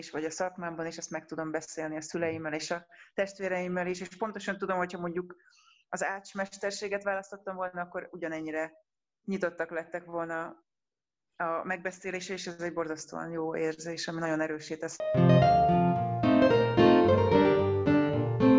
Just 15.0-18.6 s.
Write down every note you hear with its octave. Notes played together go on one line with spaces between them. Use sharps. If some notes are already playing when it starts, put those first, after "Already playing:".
Already playing: D#5
C3 F3
D#5
D2 F5
C3 F3
A#2
A3 C4 D#4
C5
A#2 A#4
A3 C4 D#4 F4
G2 C5
A#4
D3 G3 D4 A#4
G4
G2
D3 G3 D4
A#2
A3 C4